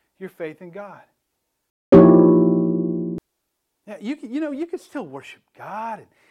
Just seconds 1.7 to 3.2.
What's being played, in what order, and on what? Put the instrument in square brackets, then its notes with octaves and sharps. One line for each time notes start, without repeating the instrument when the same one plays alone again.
[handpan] F3 A#3 D#4 E4 G4 C#5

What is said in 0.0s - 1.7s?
your faith in God.